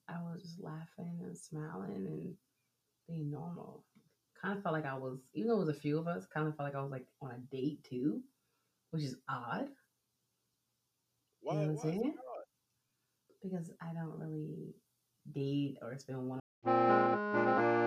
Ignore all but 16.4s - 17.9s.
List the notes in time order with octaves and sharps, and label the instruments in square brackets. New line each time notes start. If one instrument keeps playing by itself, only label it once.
[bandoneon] A#2 C4
G#3
G#3
A#2 D4
C4
A#2 A#3 D4